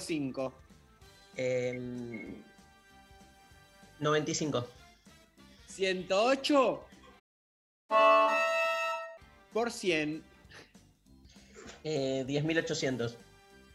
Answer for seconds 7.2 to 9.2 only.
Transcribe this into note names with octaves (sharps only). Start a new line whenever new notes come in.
A3 D4 D5 E5
E5 A#5 E6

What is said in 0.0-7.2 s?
5. Em, 95. 108